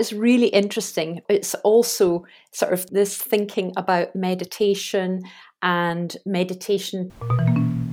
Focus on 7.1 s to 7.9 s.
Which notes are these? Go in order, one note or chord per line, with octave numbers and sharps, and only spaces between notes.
A#2
B2
E3
A#3
C#4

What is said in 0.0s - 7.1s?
is really interesting. It's also sort of this thinking about meditation and meditation